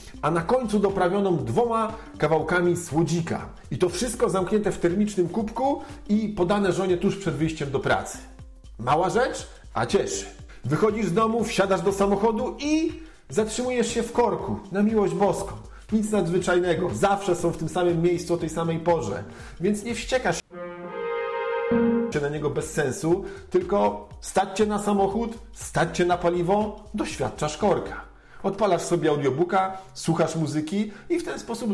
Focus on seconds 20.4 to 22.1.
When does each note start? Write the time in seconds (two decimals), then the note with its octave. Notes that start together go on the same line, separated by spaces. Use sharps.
20.52 F3
20.88 G#4 A#4 C5
21.71 G#3 A#3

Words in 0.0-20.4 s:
a na końcu doprawioną dwoma kawałkami słodzika. I to wszystko zamknięte w termicznym kubku i podane żonie tuż przed wyjściem do pracy. Mała rzecz, a cieszy. Wychodzisz z domu, wsiadasz do samochodu i zatrzymujesz się w korku, na miłość boską. Nic nadzwyczajnego, zawsze są w tym samym miejscu o tej samej porze. Więc nie wściekasz